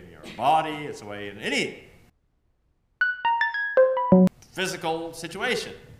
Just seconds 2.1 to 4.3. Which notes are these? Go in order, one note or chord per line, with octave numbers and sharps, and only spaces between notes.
F#6
A#5
A6
G#6
C5
B5
F#3